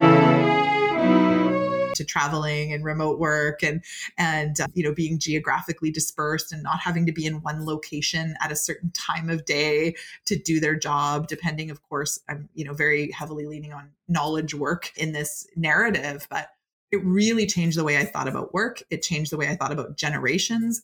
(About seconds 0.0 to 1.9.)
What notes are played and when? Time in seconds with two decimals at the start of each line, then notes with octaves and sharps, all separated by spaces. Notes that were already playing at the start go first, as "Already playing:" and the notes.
Already playing: C#3 E3 B3 E4 A4
0.43 G#4
0.96 B2 F#3 B3 D#4 E4
1.51 C#5